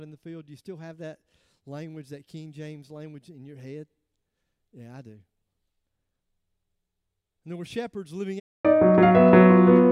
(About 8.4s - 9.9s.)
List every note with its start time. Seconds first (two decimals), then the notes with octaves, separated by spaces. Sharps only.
8.65 D#4 D5
8.81 F#3
8.98 F#3 F5
9.15 B3 E5
9.33 F#3
9.50 F4
9.67 B3